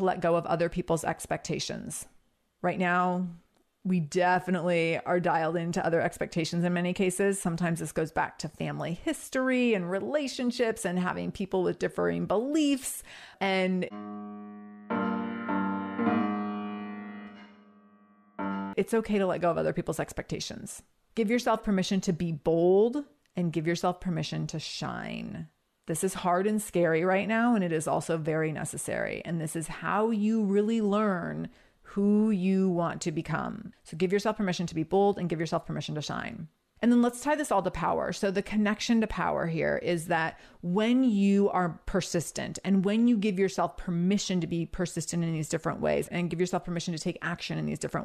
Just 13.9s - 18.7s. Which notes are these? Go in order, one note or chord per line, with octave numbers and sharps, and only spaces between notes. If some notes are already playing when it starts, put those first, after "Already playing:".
Already playing: G#2
G2 A#2
G2
A#2
G#2
G2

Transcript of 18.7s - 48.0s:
it's okay to let go of other people's expectations. Give yourself permission to be bold and give yourself permission to shine. This is hard and scary right now, and it is also very necessary. And this is how you really learn who you want to become. So give yourself permission to be bold and give yourself permission to shine. And then let's tie this all to power. So, the connection to power here is that when you are persistent and when you give yourself permission to be persistent in these different ways and give yourself permission to take action in these different